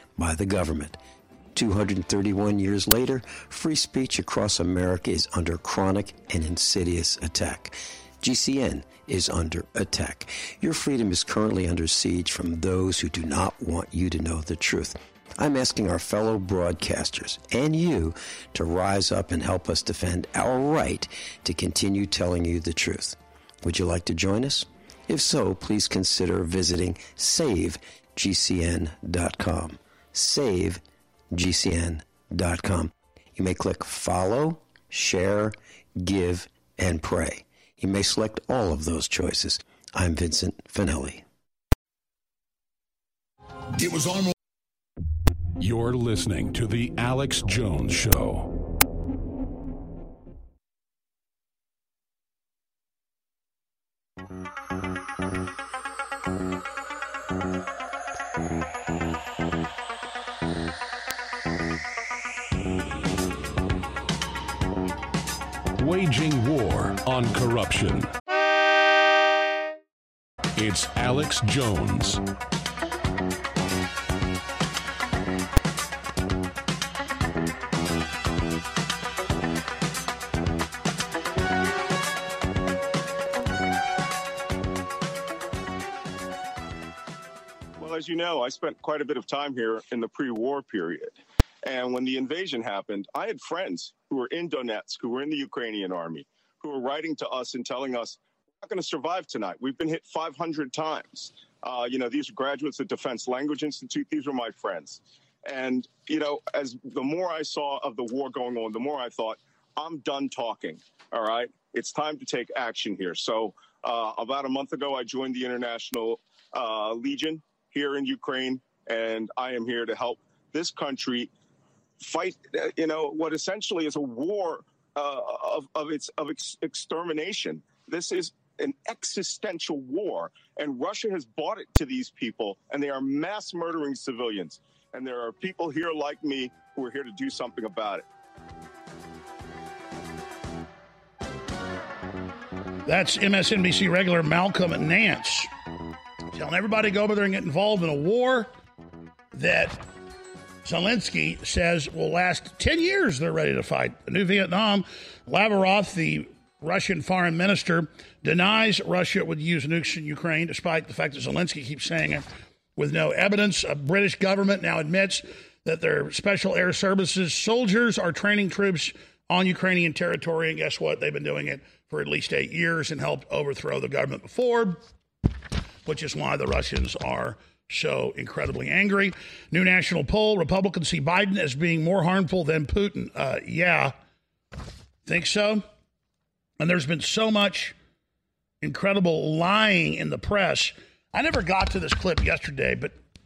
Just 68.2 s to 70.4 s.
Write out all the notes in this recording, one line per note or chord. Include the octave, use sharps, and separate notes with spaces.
D#4 G4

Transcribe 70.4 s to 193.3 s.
It's Alex Jones. Well, as you know, I spent quite a bit of time here in the pre war period. And when the invasion happened, I had friends who were in Donetsk, who were in the Ukrainian army, who were writing to us and telling us, we're not going to survive tonight. We've been hit 500 times. Uh, you know, these are graduates of Defense Language Institute. These were my friends. And, you know, as the more I saw of the war going on, the more I thought, I'm done talking. All right. It's time to take action here. So, uh, about a month ago, I joined the International uh, Legion here in Ukraine, and I am here to help this country fight. You know what essentially is a war uh, of of its of ex- extermination. This is an existential war, and Russia has bought it to these people, and they are mass murdering civilians. And there are people here like me who are here to do something about it. That's MSNBC regular Malcolm Nance telling everybody to go over there and get involved in a war that Zelensky says will last 10 years. They're ready to fight. A new Vietnam, Lavrov, the Russian foreign minister, denies Russia would use nukes in Ukraine, despite the fact that Zelensky keeps saying it with no evidence. A British government now admits that their special air services soldiers are training troops on Ukrainian territory. And guess what? They've been doing it for at least eight years and helped overthrow the government before, which is why the Russians are so incredibly angry. New national poll Republicans see Biden as being more harmful than Putin. Uh, yeah. Think so? And there's been so much incredible lying in the press. I never got to this clip yesterday, but